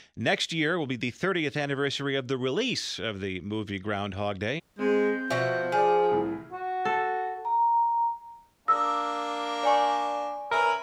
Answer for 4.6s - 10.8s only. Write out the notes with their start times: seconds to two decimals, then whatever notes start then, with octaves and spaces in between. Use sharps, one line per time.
4.79 G#3 C4 G6
5.30 B2 F3 F#4 E5
5.72 G#4 D5 F6
6.11 C2 A2 E3
6.52 F#4
6.85 A4
7.45 A#5
8.68 A#3 D4 A#4 D#6 E6 A#6
9.63 D5 G#5 C#6
10.51 C#4 A#4 B4 E5